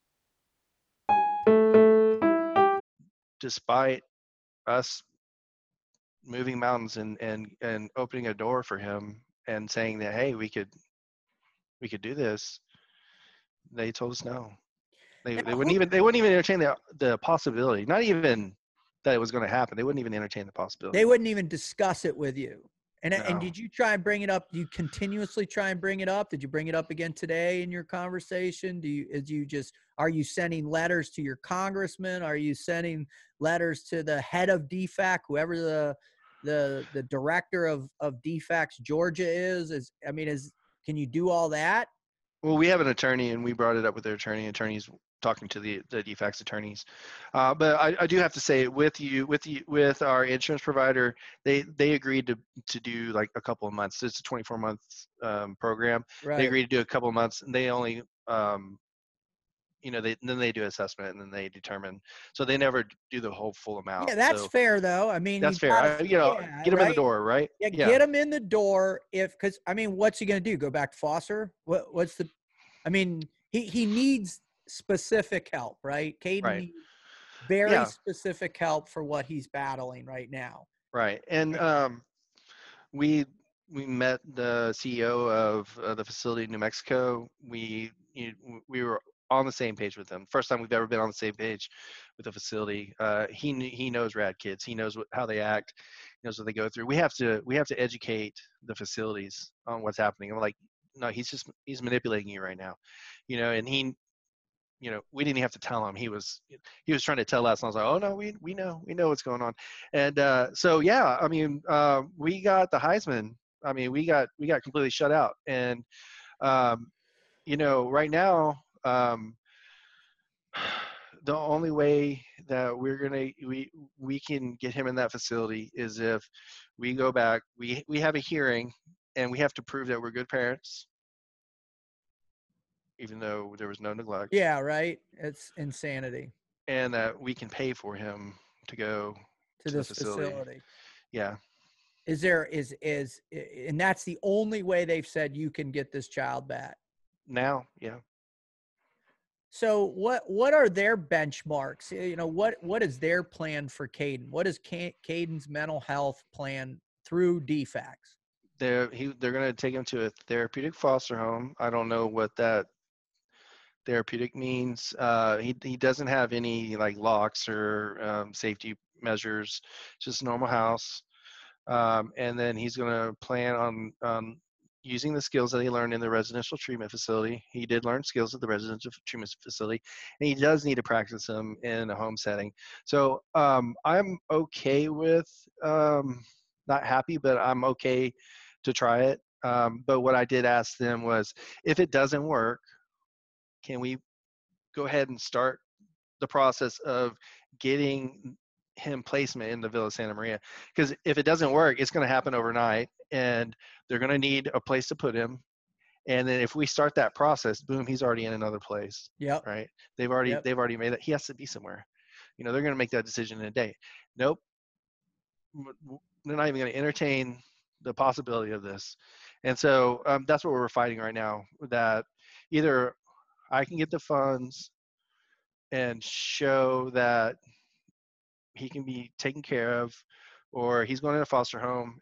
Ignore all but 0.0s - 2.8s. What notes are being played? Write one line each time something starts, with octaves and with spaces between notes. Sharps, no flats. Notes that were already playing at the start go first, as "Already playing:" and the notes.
G#5
A3
A3
E4
G4